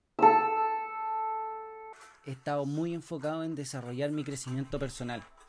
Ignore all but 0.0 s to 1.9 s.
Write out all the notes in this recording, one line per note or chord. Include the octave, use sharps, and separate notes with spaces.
A4 E6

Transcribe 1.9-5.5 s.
he estado muy enfocado en desarrollar mi crecimiento personal.